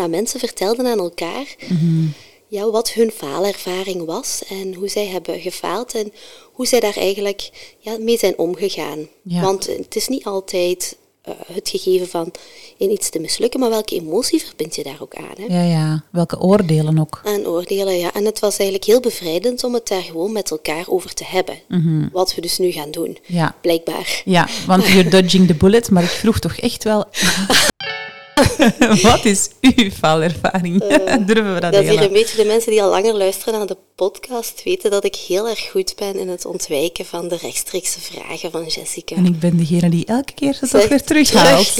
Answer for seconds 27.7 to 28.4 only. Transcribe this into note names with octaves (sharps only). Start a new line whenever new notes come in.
A4 C#5 F#5 G5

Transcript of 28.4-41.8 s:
wat is uw faalervaring? Durven we dat Dat hier een beetje de mensen die al langer luisteren naar de podcast weten dat ik heel erg goed ben in het ontwijken van de rechtstreekse vragen van Jessica. En ik ben degene die elke keer ze toch weer terughaalt.